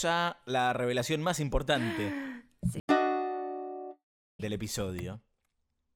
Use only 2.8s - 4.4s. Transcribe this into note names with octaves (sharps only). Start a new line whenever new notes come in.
D4 F#4 D#5